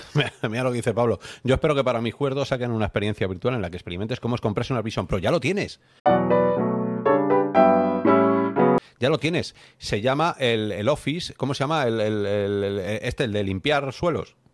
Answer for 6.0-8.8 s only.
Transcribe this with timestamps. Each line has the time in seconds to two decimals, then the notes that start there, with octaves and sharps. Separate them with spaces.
6.06 E2 B2 F#3 D5 F#5
6.30 B4 D5
6.56 B2 F#3 A3
7.06 C#3 G3 D4 A4 C#5
7.30 G4 B4
7.55 G2 F#3 B3 E5 G5
8.05 A2 G3 C#4 E4
8.56 C#3 F#3 B3